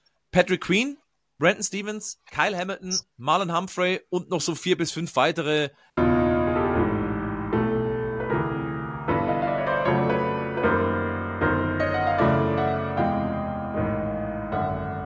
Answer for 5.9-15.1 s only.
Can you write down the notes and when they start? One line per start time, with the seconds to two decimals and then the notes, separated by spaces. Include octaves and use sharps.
5.97 F#1 E2 B2 D#4 F4
6.16 D#4
6.47 G#4
6.56 G4 A4
6.75 A1 G#2 E3
7.53 B1 A2 E3 A3
8.20 B4
8.30 D2 C3 E3 G#4 A#4
9.08 G1 G2 E3 A4 B4
9.28 D#5 F5
9.42 F5
9.47 D5 E5
9.58 C#5
9.67 C5 D5
9.85 F2 C#3 F#3 A3 C#5
9.98 D5
10.09 B4 C#5
10.57 B4
10.63 F#2 D#3 G3 A#3 A#4 C5
11.41 G1 F#2 D#3 A#4 C5
11.80 C#5 D#5
11.94 F#5
12.07 F5
12.18 F#2 C#3 E3 A3 D5 E5
12.57 E5 F#5
12.97 E2 C3 E3 G#3 F5 G5
13.74 A1 G#2 D#3 G#3
14.52 G#1 F#2 D3 E5 F#5